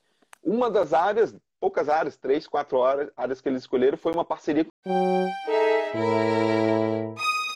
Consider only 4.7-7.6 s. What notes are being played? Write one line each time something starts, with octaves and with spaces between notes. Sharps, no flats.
F#3 G5
D#4 G#4 A4 E5
A2 E4 A#4
D#6